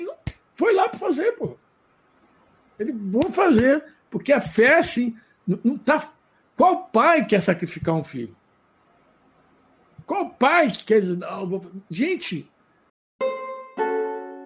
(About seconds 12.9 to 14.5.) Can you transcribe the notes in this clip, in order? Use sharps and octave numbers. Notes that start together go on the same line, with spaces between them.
C5
C#4 F#4 A4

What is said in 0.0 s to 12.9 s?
Ele não foi lá para fazer, pô. Ele vou fazer, porque a fé, assim, não está qual pai quer sacrificar um filho? Qual pai que quer dizer, não, gente,